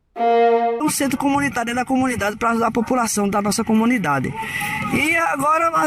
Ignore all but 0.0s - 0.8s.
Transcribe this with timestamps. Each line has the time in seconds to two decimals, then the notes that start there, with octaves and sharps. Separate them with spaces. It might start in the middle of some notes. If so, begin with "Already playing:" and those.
0.18 A#3